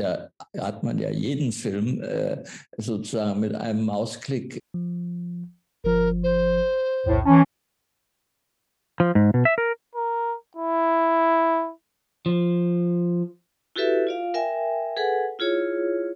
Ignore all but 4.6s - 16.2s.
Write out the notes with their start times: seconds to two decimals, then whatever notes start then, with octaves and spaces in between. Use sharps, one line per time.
4.74 F3
5.84 G1 F3 A#4
6.24 C5
7.06 B1 E2 A2
7.25 E3 C#4 A5
9.00 F3
9.15 G#2
9.34 B2
9.45 E5
9.58 A#4
9.95 A#4
10.57 E4
12.26 F3
13.76 E4 F#4 G4 A4 B4 E5
14.07 F4 D5 F5
14.34 A#4 E5 G5 G#5
14.97 G#4 A4 B4 F#5 G#5
15.39 E4 F4 G#4 C#5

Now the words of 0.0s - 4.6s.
ja, hat man ja jeden Film äh, sozusagen mit einem Mausklick